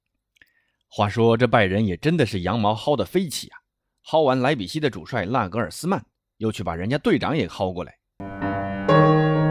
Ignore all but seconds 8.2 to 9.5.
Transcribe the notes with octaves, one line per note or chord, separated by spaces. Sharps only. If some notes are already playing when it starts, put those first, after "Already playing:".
Already playing: G2
G2
D#3 C#5
D#3